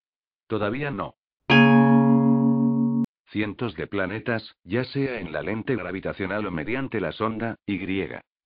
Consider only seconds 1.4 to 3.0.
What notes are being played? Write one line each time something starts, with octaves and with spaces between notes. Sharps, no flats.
C#3 A#3 C#4 G#5